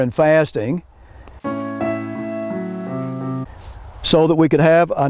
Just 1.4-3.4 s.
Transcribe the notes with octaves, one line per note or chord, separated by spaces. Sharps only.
A2 C#4 C#5
A2 E4 E5
A2
F#3
C3
C3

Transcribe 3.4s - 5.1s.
so that we could have a